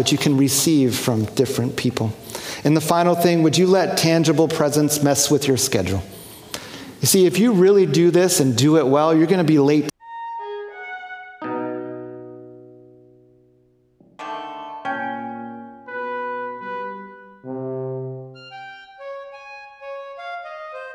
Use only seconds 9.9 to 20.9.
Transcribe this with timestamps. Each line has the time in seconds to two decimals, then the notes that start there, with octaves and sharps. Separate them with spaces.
10.02 A#5
10.41 G#4
10.69 F#5
11.42 B2 D#4
14.19 D3 D#3 A3
14.85 A#2 C#4 G5
15.88 B2 B4
16.60 G3 B4
17.45 C3
18.35 F6
18.51 G5
19.00 C#5
19.33 G#5
19.81 C#5
20.18 F5
20.44 D#5
20.73 C5